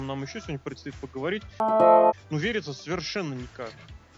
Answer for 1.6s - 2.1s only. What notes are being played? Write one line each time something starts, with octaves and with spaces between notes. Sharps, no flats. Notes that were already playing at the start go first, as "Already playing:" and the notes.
Already playing: A3 G5
E5
F3 D#5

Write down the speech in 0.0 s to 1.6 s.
нам еще сегодня предстоит поговорить,